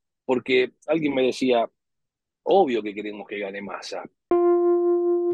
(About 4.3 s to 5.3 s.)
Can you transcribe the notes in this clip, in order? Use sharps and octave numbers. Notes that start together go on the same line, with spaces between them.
F4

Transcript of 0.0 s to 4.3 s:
Porque alguien me decía, obvio que queremos que gane Massa,